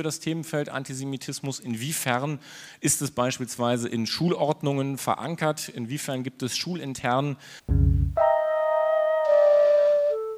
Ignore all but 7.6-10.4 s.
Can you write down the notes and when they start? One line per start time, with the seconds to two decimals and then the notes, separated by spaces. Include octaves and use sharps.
7.69 B1 F2 C#3
8.17 D#5 E5 G5 A#5
9.26 D5
10.10 A4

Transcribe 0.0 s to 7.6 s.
das Themenfeld Antisemitismus? Inwiefern ist es beispielsweise in Schulordnungen verankert? Inwiefern gibt es schulintern